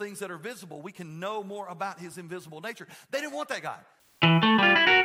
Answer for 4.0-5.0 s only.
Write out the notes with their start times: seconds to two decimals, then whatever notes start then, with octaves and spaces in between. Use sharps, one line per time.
4.23 E3
4.43 A3
4.59 G3 F4
4.76 E4
4.87 F#4 A#4